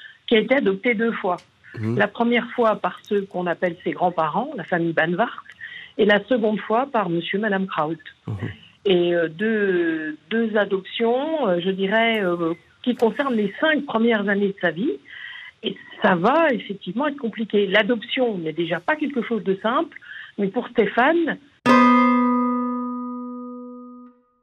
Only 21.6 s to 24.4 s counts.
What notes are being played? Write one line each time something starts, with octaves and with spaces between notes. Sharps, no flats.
B3 C5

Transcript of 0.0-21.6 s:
qui a été adopté deux fois. Mhm. La première fois par ceux qu'on appelle ses grands-parents, la famille Banvart, et la seconde fois par monsieur et madame Kraut. Mhm. Et euh, deux, deux adoptions, euh, je dirais, euh, qui concernent les cinq premières années de sa vie. Et ça va effectivement être compliqué. L'adoption n'est déjà pas quelque chose de simple, mais pour Stéphane,